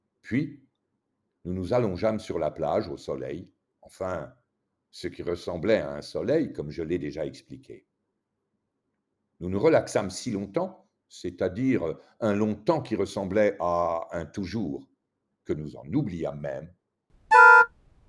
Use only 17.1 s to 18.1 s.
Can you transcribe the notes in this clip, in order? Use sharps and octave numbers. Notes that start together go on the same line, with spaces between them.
A#4 B4 A5